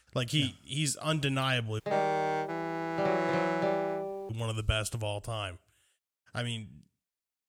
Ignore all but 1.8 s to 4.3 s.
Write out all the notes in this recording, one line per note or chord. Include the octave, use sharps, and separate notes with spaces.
D#3 G3 G#3
E3
G3
F#3
F3 F#3
G3